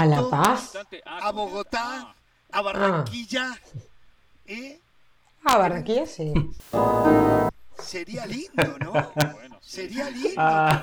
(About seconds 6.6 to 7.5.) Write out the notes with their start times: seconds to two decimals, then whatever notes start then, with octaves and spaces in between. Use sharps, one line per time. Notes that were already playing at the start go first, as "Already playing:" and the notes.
6.73 A1 A#2 G#3 B3
7.04 A1 F2 D#3 D#4 E4